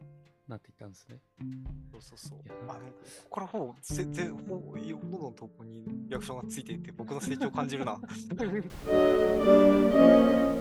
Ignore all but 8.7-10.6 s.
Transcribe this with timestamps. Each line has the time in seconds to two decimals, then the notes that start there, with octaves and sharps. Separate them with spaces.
8.87 D3 F#3 A3 D#5
9.40 G3 A#3 D4 D5
9.93 F3 A#3 C#4 D#5